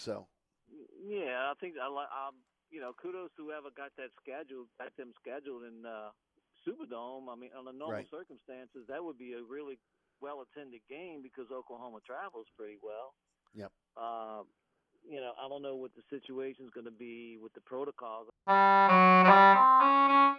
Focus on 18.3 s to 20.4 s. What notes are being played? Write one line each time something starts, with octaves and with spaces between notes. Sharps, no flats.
G3
F#3
F#3
G3
C4
C#4
C#4